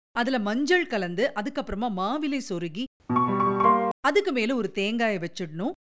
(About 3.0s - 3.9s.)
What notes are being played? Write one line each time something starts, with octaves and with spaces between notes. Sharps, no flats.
B2
C#6
G3
C#6
G3
C#6
A#3 C6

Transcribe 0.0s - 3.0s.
அதுல மஞ்சள் கலந்து அதுக்கப்புறமா மாவிலை சொருகி